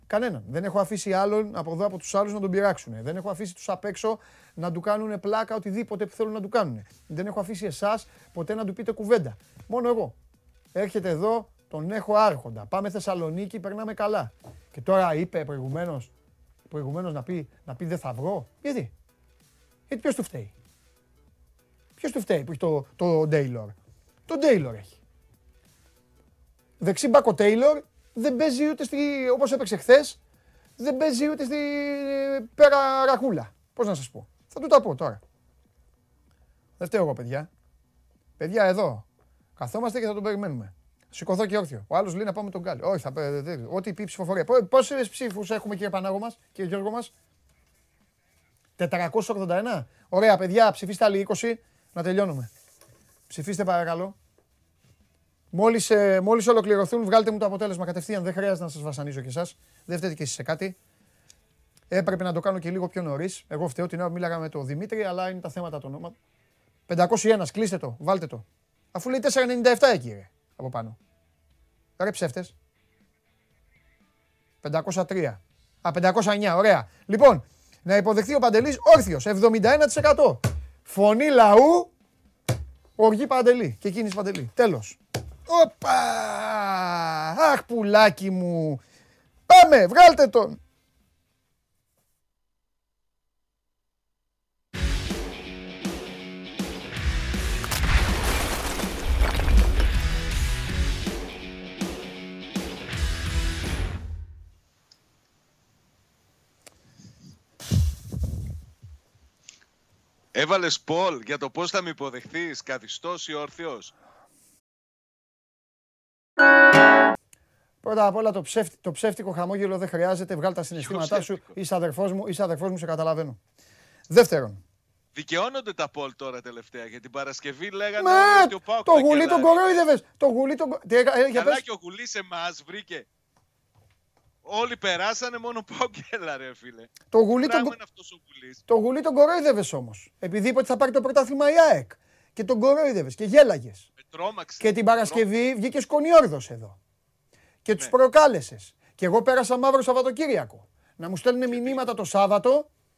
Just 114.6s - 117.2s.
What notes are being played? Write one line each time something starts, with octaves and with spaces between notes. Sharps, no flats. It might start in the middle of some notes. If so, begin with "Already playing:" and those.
C#4 D#4 E4 F#4 F#6
A2 G3 C#4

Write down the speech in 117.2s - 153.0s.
Πρώτα απ' όλα το, ψεύτη, το ψεύτικο χαμόγελο δεν χρειάζεται. Βγάλ τα συναισθήματά σου. Είσαι αδερφός μου, είσαι αδερφός μου, σε καταλαβαίνω. Δεύτερον. Δικαιώνονται τα Πολ τώρα τελευταία. Για την Παρασκευή λέγανε ότι ο Πάοκ. Το γουλί τον κορόιδευε. Το γουλί τον. Τι ε, Καλά και ο γουλί εμάς βρήκε. Όλοι περάσανε, μόνο πάω και έλα, ρε φίλε. Το γουλί τον, το γουλί τον κορόιδευε όμως. Επειδή είπε ότι θα πάρει το πρωτάθλημα η ΑΕΚ και τον κορόιδευε και γέλαγες. Και την Παρασκευή βγήκε σκονιόρδος εδώ. Και τους ναι. προκάλεσες. Και εγώ πέρασα μαύρο Σαββατοκύριακο. Να μου στέλνουν μηνύματα το Σάββατο,